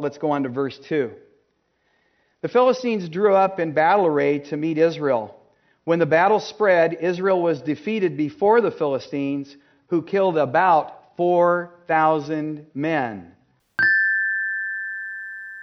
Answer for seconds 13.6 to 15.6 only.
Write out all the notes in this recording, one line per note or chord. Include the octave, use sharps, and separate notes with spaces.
G6 A6